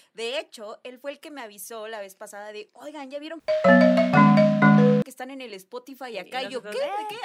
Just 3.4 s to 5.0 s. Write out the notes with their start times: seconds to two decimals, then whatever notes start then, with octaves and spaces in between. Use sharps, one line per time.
3.48 D#5
3.64 F#3 B3 C#5
3.81 D#5
3.97 E5
4.13 D#3 G#3 C#4 F#5
4.37 D#5
4.62 D#3 G#3 C#4
4.78 B4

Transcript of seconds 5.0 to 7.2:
que están en el Spotify acá. Y Y yo, ¿qué? nosotros, ¿De qué?